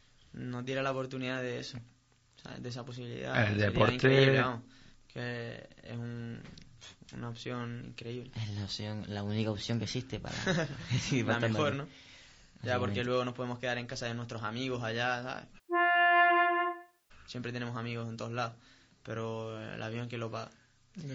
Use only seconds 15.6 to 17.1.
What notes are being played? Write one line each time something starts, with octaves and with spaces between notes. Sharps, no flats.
F4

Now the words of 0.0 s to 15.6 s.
nos diera la oportunidad de eso, ¿sabes? de esa posibilidad. El Sería deporte- vamos, que es un- una opción increíble. Es la opción, la única opción que existe para... sí, la mejor, ¿no? Ya, porque luego nos podemos quedar en casa de nuestros amigos allá, ¿sabes?